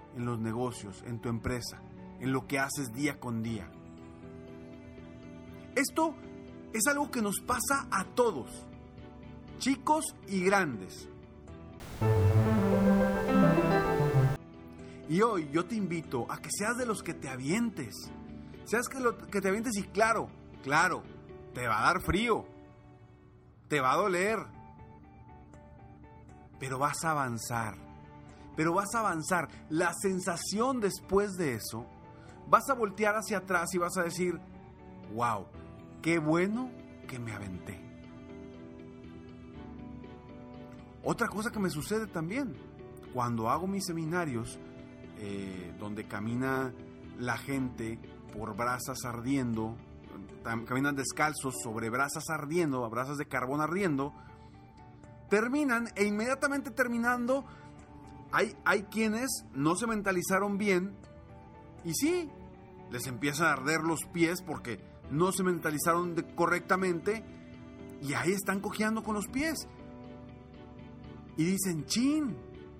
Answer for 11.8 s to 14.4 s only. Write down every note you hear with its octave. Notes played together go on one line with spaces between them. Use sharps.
A2 A4
G2
A2
A3
G3 A4
C5
C5
C5
A4
C4
G3
E3 D4
E4
G4
A4
D3
C3